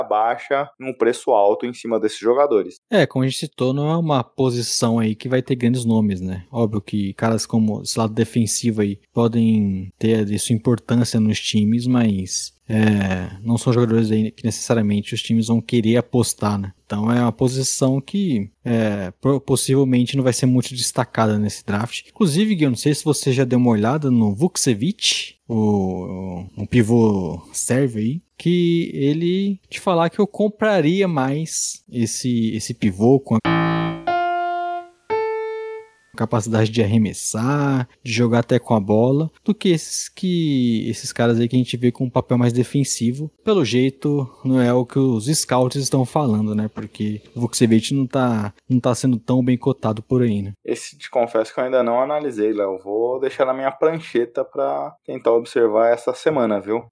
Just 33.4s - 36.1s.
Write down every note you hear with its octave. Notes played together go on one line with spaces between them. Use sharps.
A1
F4
A4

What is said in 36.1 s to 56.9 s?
capacidade de arremessar, de jogar até com a bola, do que esses que esses caras aí que a gente vê com um papel mais defensivo. Pelo jeito, não é o que os scouts estão falando, né? Porque o Vukcevic não tá não tá sendo tão bem cotado por aí, né? Esse te confesso que eu ainda não analisei, Léo. Vou deixar na minha prancheta para tentar observar essa semana, viu?